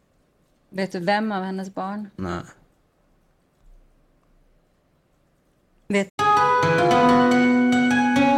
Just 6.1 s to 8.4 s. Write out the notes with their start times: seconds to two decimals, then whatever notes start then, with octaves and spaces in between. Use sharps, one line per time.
6.19 G#4
6.37 B4
6.63 E3
6.78 F4
6.91 B3
7.09 F#4
7.31 F#5
7.72 F#5
7.90 G#5
8.16 C#4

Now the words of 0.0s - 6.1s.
Vet du vem av hennes barn? Nej. Vet